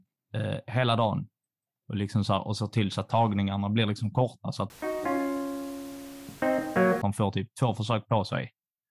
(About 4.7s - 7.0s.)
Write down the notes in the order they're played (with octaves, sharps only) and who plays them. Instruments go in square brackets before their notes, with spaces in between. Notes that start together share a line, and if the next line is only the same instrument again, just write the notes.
[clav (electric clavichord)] D#4 F#4
C#4 F4
C4 D#4
F#3 A#3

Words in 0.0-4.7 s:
hela dagen och, liksom så här, och ser till så att tagningarna blir liksom korta så att